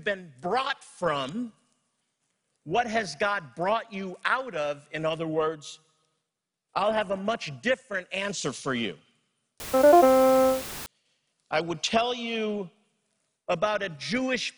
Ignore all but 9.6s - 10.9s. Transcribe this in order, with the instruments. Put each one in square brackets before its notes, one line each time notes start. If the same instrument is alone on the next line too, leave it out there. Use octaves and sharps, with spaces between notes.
[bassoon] C4
D4
F4
C4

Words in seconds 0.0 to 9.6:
been brought from? What has God brought you out of? In other words, I'll have a much different answer for you.